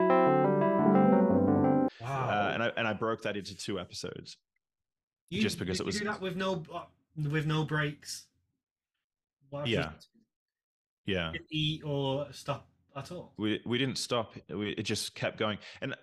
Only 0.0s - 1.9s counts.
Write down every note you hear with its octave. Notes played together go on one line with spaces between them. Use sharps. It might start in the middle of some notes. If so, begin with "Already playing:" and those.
Already playing: F#3 E4
C4
D3
G3
E4
D3 A3
G3
A3 C4
B3
F#3
G2 C4
D3
D4
C4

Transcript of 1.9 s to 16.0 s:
wow Uh, and I and I broke that into two episodes. You- just because it was- do that with no with no breaks What Yeah. Yeah. eat or stop at all we we didn't stop we, it just kept going and